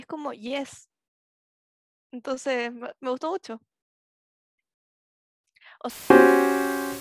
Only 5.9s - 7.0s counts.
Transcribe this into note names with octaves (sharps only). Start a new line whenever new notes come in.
C#4 F#4 G4 C5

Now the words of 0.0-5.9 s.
es como, yes. Entonces, me, me gustó mucho. O